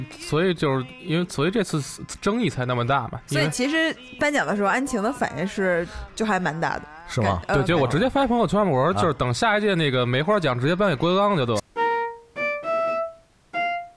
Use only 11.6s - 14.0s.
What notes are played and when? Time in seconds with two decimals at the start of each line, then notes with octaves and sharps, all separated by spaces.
11.77 A#4
12.36 D5
12.65 E5
13.54 F5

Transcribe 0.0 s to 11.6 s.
所以就是因为所以这次争议才那么大嘛。所以其实颁奖的时候，安晴的反应是就还蛮大的，是吗？对，就我直接发朋友圈嘛，我说就是等下一届那个梅花奖直接颁给郭德纲就得了。